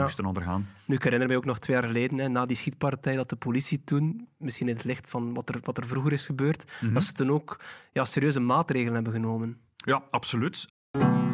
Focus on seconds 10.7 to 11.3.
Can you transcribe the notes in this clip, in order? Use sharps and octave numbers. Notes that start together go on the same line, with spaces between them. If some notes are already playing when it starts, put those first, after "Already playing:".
C#3
B2 D3 F#3 A3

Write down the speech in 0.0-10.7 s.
moesten ondergaan. Nu, ik herinner me ook nog twee jaar geleden, hè, na die schietpartij, dat de politie toen, misschien in het licht van wat er, wat er vroeger is gebeurd, mm -hmm. dat ze toen ook ja, serieuze maatregelen hebben genomen. Ja, absoluut.